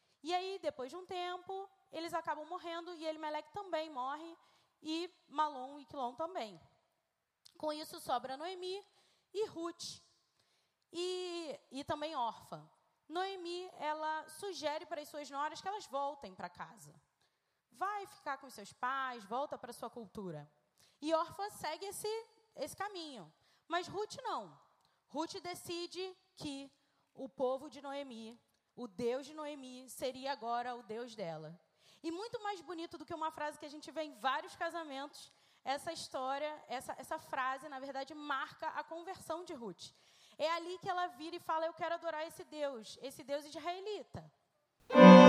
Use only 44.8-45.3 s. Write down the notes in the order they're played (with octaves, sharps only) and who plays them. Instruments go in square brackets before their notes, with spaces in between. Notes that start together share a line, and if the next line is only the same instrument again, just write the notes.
[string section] F#3 B3 D4 C5